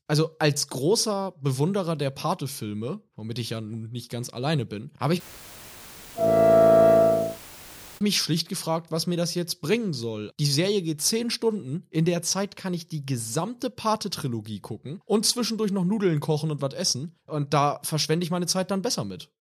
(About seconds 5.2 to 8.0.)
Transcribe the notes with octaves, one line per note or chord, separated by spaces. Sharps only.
A1 A#3 E5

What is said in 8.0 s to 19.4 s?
mich schlicht gefragt, was mir das jetzt bringen soll. Die Serie geht zehn Stunden. In der Zeit kann ich die gesamte Pate-Trilogie gucken und zwischendurch noch Nudeln kochen und was essen. Und da verschwende ich meine Zeit dann besser mit.